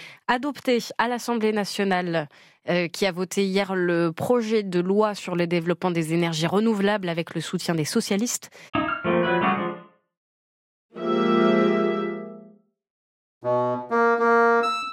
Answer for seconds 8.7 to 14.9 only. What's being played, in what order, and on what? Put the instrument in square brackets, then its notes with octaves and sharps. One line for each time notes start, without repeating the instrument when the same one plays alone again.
[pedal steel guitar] D#4 E4
F6
F3 A3 A#3 C4
F3 F#3 E4 B4
G3 A3 D4 F#4 G#4
F3 G#3 D4
[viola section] F3 G#3 A#3 G4 E5
[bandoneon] B2
A#3
A#3
E6